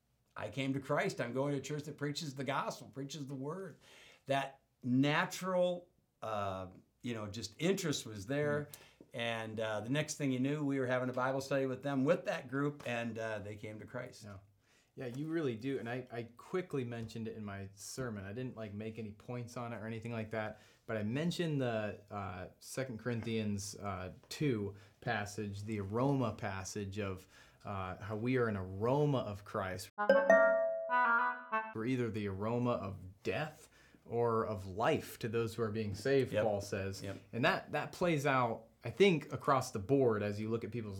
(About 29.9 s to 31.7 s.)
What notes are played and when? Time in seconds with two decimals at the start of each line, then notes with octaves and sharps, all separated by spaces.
29.99 G#3
30.09 C#5
30.15 A3
30.30 A#3 E5
30.91 B3
31.05 A#3
31.19 B3
31.52 A3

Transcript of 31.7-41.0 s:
We're either the aroma of death or of life to those who are being saved, Yep. Paul says. Yep. And that, that plays out, I think, across the board as you look at people's